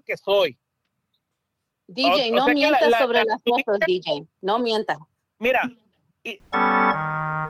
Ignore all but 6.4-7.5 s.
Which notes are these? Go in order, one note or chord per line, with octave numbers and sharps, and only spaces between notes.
G3 B3 C#4 A4 C#6 A6
D#3